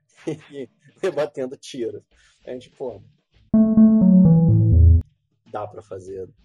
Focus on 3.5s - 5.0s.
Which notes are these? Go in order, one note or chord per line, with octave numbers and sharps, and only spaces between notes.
A3
A3
F#3
E3
A2
E2